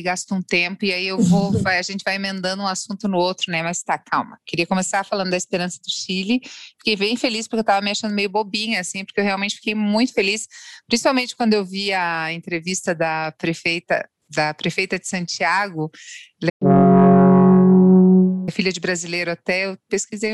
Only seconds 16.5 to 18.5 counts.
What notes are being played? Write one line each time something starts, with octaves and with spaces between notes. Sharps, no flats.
C#3 F#3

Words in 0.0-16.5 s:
gasto um tempo, e aí eu vou, vai, a gente vai emendando um assunto no outro, né? Mas tá, calma. Queria começar falando da esperança do Chile. Fiquei bem feliz porque eu tava me achando meio bobinha, assim, porque eu realmente fiquei muito feliz, principalmente quando eu vi a entrevista da prefeita da prefeita de Santiago, ela